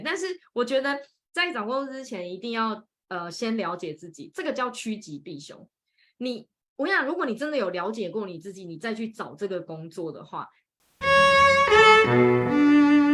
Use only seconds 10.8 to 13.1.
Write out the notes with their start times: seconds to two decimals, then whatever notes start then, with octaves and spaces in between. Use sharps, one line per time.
11.04 C#5
11.70 A4
12.08 B2
12.48 D4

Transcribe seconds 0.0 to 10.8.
但是我觉得。在找工作之前，一定要呃先了解自己，这个叫趋吉避凶。你我想，如果你真的有了解过你自己，你再去找这个工作的话，